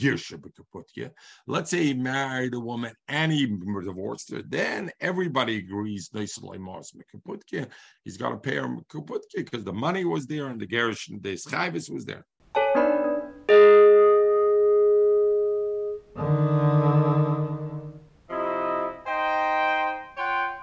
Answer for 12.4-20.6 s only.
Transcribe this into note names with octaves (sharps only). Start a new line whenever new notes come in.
A4 C#5 G#5 A5
B3 D4 D#4 B4 D5 B5
D4
G#4 D#5
D3 D#3
C3 F3 E4 D#5
D#4 C5 D#5 G5
F4 C#5 F#5 G5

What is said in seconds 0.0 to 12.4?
Let's say he married a woman and he divorced her. Then everybody agrees he's got to pay her because the money was there and the garish and the schayvis was there.